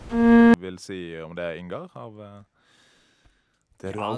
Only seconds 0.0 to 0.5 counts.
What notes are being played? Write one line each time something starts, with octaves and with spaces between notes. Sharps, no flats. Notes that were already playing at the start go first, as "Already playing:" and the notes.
A#3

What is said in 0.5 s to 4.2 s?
vil si om det, Ingar? Av Ja,